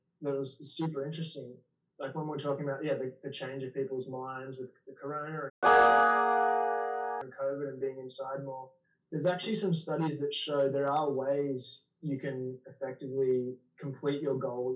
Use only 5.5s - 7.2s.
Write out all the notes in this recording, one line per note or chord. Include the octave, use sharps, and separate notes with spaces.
A#3 G#4 D5 F#5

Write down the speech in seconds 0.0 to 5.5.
that was super interesting. like when we're talking about yeah the, the change of people's minds with the corona